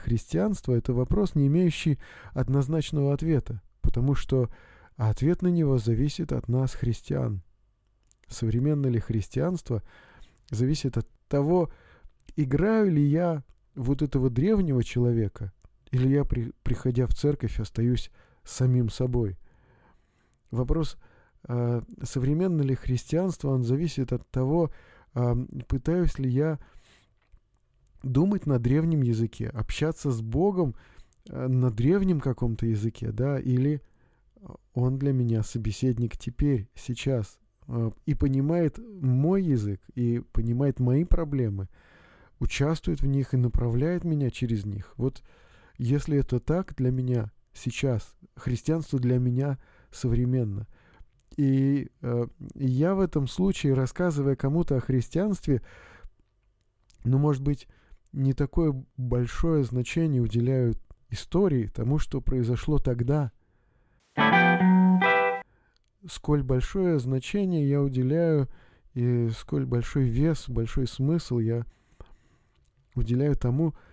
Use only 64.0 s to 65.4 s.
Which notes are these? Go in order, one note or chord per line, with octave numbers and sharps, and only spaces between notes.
D3 G3 A3 D4 E4 C#5
F3 B3 G4 G5
F#3
G4 B4 E5